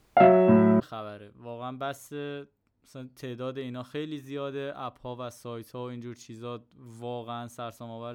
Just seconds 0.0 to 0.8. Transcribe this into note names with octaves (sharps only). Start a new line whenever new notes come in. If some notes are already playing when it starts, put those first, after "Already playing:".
F5
F#3 E5
A2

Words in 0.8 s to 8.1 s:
خبره؟ واقعا بس مثلا تعداد اینا خیلی زیاده. اپ ها و سایت ها و اینجور چیزا واقعا سرسام آور